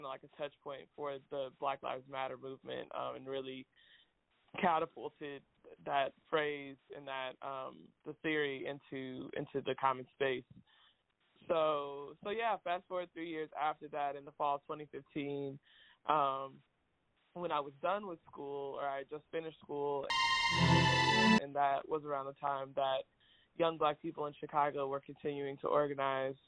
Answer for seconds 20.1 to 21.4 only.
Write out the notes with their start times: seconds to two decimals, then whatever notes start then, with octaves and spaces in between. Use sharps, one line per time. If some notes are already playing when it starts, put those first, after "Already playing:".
Already playing: A#5 C6
20.48 F2 C3 E3 A5 B5
21.06 F#3 A3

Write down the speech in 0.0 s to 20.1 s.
of like a touch point for the Black Lives Matter movement, um, and really catapulted that phrase and that um, the theory into into the common space. So so yeah, fast forward three years after that, in the fall of 2015. Um, when I was done with school or I just finished school,